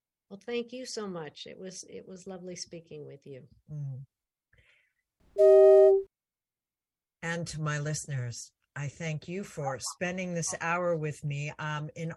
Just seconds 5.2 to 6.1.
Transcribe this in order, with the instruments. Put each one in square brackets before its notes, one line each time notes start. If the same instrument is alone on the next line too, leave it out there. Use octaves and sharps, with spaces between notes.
[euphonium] G4 [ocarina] D#5